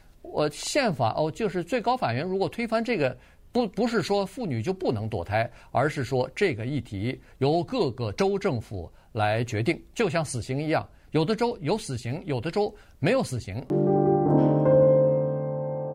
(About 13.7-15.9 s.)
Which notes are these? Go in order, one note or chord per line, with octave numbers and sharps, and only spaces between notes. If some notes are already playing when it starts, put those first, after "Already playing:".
Already playing: D3 G3 D4 F4
G4
F4
G4
D3 A3 C4 D#4
C5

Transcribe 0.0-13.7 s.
我宪法哦，就是最高法院如果推翻这个，不不是说妇女就不能堕胎，而是说这个议题由各个州政府来决定，就像死刑一样，有的州有死刑，有的州没有死刑。